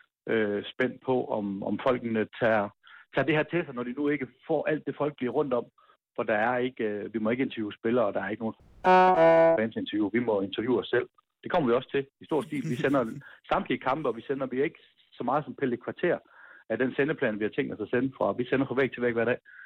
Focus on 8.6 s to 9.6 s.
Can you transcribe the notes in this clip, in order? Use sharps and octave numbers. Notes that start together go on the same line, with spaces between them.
F#3
E3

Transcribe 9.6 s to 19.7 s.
fans interview. Vi må interviewe os selv. Det kommer vi også til i stor stil. Vi sender samtlige kampe, og vi sender vi ikke så meget som pille kvarter af den sendeplan, vi har tænkt os at sende fra. Vi sender fra væg til væg hver dag.